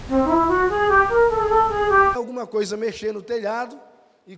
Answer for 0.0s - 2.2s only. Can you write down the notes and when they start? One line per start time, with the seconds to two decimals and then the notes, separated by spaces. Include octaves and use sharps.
0.09 C4
0.25 D#4
0.29 E4
0.48 F#4
0.69 G#4
0.89 G4
1.09 A#4
1.30 A4
1.40 G#4
1.49 A4
1.69 G#4
1.89 G4